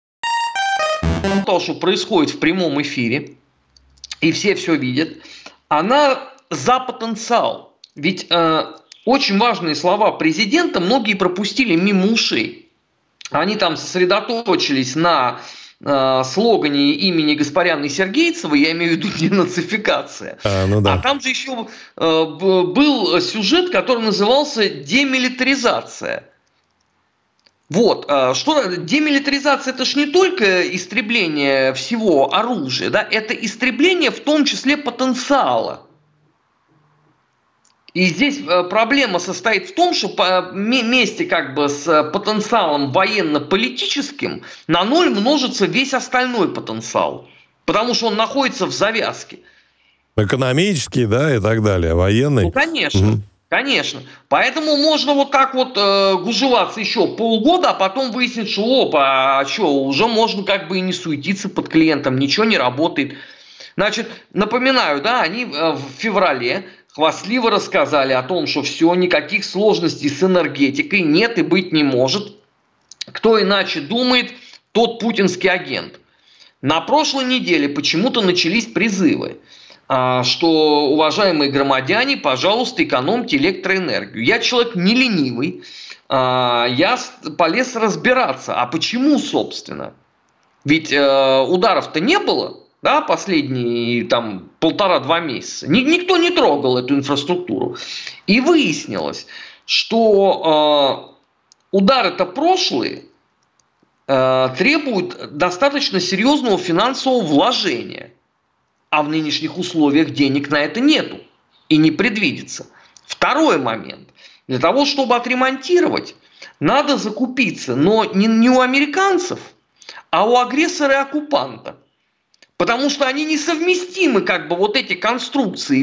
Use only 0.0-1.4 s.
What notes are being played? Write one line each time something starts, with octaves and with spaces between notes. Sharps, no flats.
A#5
G5
D#5
E2
G3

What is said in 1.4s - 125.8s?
того, что происходит в прямом эфире, и все все видят, она за потенциал. Ведь очень важные слова президента многие пропустили мимо ушей. Они там сосредоточились на э, слогане имени Гаспаряна и Сергейцева, я имею в виду денацификация. А, ну да. а там же еще э, был сюжет, который назывался демилитаризация. Вот, э, что демилитаризация это же не только истребление всего оружия, да, это истребление в том числе потенциала. И здесь э, проблема состоит в том, что по месте как бы с э, потенциалом военно-политическим на ноль множится весь остальной потенциал. Потому что он находится в завязке. Экономический, да, и так далее, военный. Ну, конечно. Угу. Конечно. Поэтому можно вот так вот э, гужеваться еще полгода, а потом выяснить, что опа, а что, уже можно как бы и не суетиться под клиентом, ничего не работает. Значит, напоминаю, да, они э, в феврале хвастливо рассказали о том, что все, никаких сложностей с энергетикой нет и быть не может. Кто иначе думает, тот путинский агент. На прошлой неделе почему-то начались призывы. а, что, уважаемые громадяне, пожалуйста, экономьте электроэнергию. Я человек не ленивый, а, я полез разбираться, а почему, собственно? Ведь э, ударов-то не было, да, последние там полтора-два месяца. Никто не трогал эту инфраструктуру. И выяснилось, что э, удары-то прошлые э, требуют достаточно серьезного финансового вложения. А в нынешних условиях денег на это нету и не предвидится. Второй момент. Для того, чтобы отремонтировать, надо закупиться, но не, не у американцев, а у агрессора и оккупанта. Потому что они несовместимы, как бы, вот эти конструкции